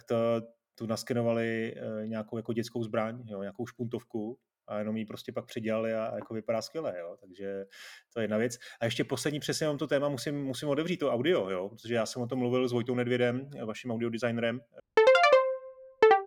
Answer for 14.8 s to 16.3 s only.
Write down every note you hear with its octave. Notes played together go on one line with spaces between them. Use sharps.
A4
C5
F5
D5
C5
A4
G4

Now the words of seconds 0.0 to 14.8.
to, tu naskenovali e, nějakou jako dětskou zbraň, jo, nějakou špuntovku, a jenom ji prostě pak předělali a jako vypadá skvěle, jo. takže to je jedna věc. A ještě poslední přesně mám to téma, musím, musím otevřít to audio, jo, protože já jsem o tom mluvil s Vojtou Nedvědem, vaším audiodesignerem,